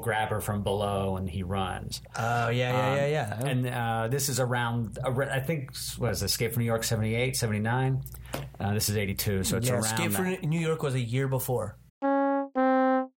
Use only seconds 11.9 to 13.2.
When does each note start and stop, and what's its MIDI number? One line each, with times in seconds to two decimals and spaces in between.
12.03 12.44 61
12.57 13.02 60